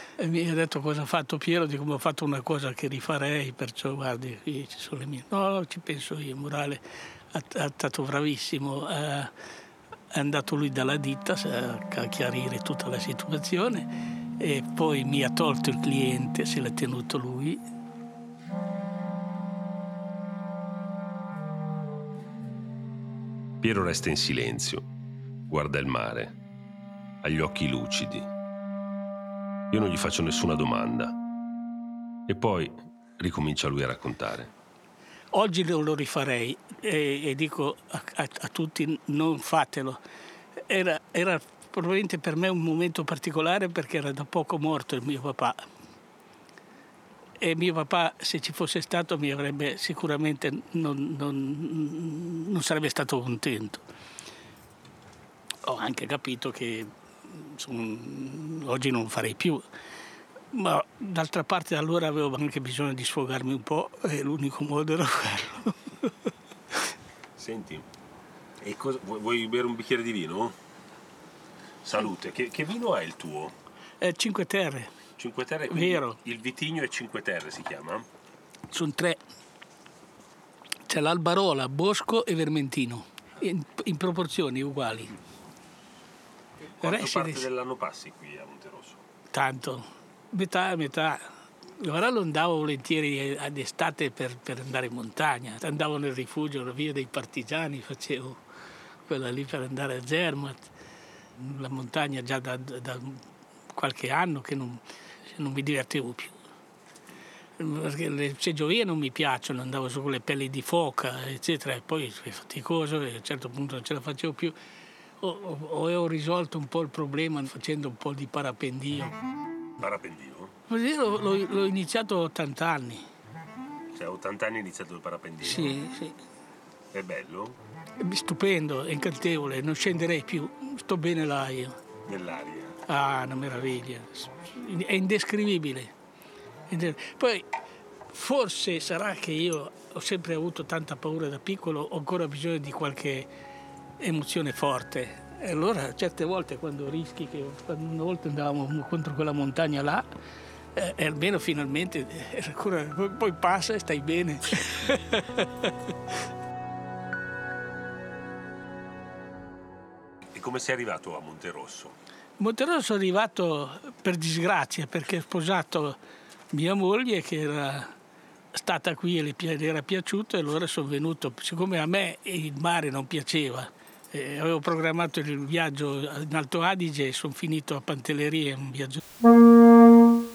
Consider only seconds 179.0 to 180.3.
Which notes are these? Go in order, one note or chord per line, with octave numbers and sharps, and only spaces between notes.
A#3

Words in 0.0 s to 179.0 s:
E mi ha detto cosa ha fatto Piero, dico ho fatto una cosa che rifarei, perciò guardi, qui ci sono le mie... No, ci penso io, Morale è stato bravissimo, è andato lui dalla ditta a chiarire tutta la situazione e poi mi ha tolto il cliente, se l'ha tenuto lui Piero resta in silenzio, guarda il mare, ha gli occhi lucidi. Io non gli faccio nessuna domanda. E poi ricomincia lui a raccontare. Oggi lo rifarei e, e dico a, a, a, tutti non fatelo. Era, era probabilmente per me un momento particolare perché era da poco morto il mio papà e mio papà se ci fosse stato mi avrebbe sicuramente non, non, non sarebbe stato contento. Ho anche capito che insomma, oggi non farei più, ma d'altra parte allora avevo anche bisogno di sfogarmi un po' e l'unico modo era quello. Senti, cosa, vuoi bere un bicchiere di vino? Salute, che, che vino è il tuo? È Cinque Terre. Cinque Terre, Vero. il vitigno è Cinque Terre si chiama? Sono tre. C'è l'Albarola, Bosco e Vermentino, in, in proporzioni uguali. Quanto Re, parte dell'anno passi qui a Monterosso? Tanto, metà a metà. Ora lo andavo volentieri ad estate per, per, andare in montagna, andavo nel rifugio, la via dei partigiani, facevo quella lì per andare a Zermatt, la montagna già da, da qualche anno che non, non mi divertivo più. Perché le seggiovie non mi piacciono, andavo su con le pelli di foca, eccetera, e poi è faticoso e a un certo punto non ce la facevo più. Ho, ho, ho risolto un po' il problema facendo un po' di parapendio. Parapendio? L'ho, l'ho, l'ho iniziato a 80 anni. Cioè, a 80 anni hai iniziato il parapendio? Sì, sì. È bello? È stupendo, è incantevole, non scenderei più, sto bene là io. Nell'aria? Ah, una meraviglia, è indescrivibile. Poi forse sarà che io ho sempre avuto tanta paura da piccolo, ho ancora bisogno di qualche emozione forte. E allora certe volte quando rischi, che una volta andavamo contro quella montagna là, eh, e almeno finalmente eh, poi passa e stai bene. e come sei arrivato a Monterosso? Monterosso sono arrivato per disgrazia perché ho sposato mia moglie che era stata qui e le era piaciuto e allora sono venuto. Siccome a me il mare non piaceva, eh, avevo programmato il viaggio in Alto Adige e sono finito a Pantelleria, un viaggio